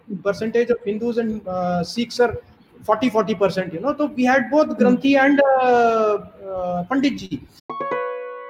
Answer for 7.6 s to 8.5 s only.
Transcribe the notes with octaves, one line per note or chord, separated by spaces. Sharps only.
C#6
C#5
B4